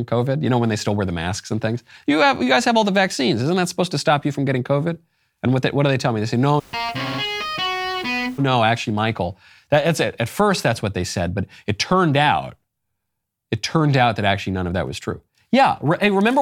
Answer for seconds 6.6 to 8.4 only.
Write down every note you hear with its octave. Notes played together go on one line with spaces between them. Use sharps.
F5 A#5
C3 C#4
G#4
D#5
F#4
B3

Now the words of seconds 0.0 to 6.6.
COVID? You know, when they still wear the masks and things. You have, you guys have all the vaccines. Isn't that supposed to stop you from getting COVID?" And what, they, what do they tell me? They say, "No,